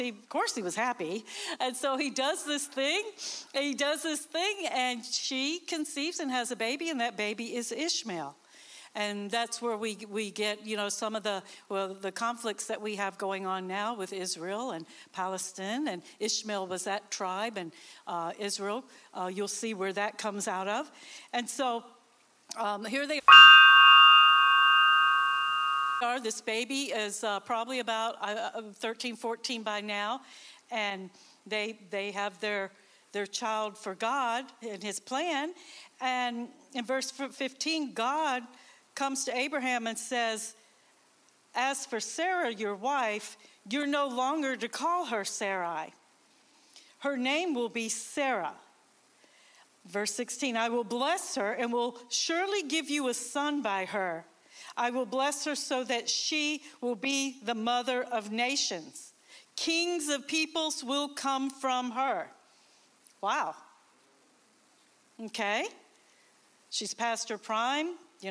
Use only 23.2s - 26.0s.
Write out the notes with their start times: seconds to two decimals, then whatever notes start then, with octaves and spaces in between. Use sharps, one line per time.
23.28 C#6 D#6 F6 G6 F7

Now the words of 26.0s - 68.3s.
are. This baby is uh, probably about uh, uh 13, 14 by now, and they they have their their child for God in His plan. And in verse 15, God comes to Abraham and says, "As for Sarah, your wife, you're no longer to call her Sarai. Her name will be Sarah." Verse 16, I will bless her and will surely give you a son by her. I will bless her so that she will be the mother of nations. Kings of peoples will come from her. Wow. Okay. She's past her prime. You